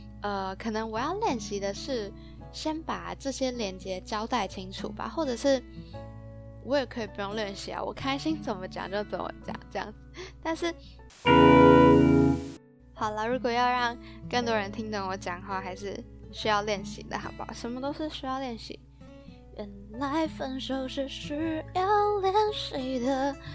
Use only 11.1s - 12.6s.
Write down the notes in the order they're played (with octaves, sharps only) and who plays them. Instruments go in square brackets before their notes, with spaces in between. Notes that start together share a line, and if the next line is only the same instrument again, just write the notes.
[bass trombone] E2 [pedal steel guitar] C#3 A#4 [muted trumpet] B4